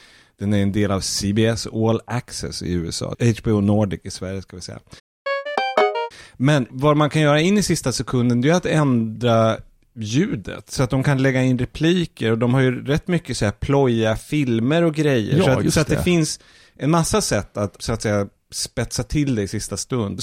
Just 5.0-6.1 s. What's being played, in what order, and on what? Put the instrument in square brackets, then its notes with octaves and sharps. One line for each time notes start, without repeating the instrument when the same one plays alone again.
[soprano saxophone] C#5
D5
[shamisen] C5 [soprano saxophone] G5
[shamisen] G#4 C5 D#5 [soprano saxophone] F#5
[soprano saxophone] A#4